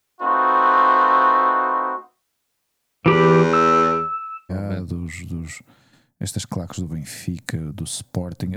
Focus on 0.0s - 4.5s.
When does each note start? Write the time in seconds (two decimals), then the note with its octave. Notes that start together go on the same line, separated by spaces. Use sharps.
0.21 A3 C4 D#4 F4 F#4 B4
3.06 E2 E3 G4 B5
3.53 E6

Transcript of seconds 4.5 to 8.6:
há dos, dos estas claques do Benfica, do Sporting,